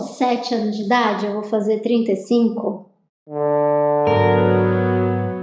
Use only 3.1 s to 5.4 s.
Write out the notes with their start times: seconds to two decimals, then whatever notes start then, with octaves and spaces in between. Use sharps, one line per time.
3.29 D3
4.07 G#2 F#3 B3 A#4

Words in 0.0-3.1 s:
Sete anos de idade, eu vou fazer 35.